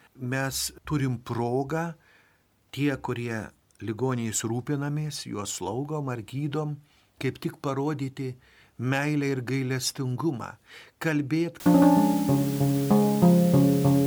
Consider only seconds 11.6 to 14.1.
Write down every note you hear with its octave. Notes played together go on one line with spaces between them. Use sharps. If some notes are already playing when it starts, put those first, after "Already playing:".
F3 D4
C#4
D4
G#3
C#3
C#3
G#3
F3
C#3
C#3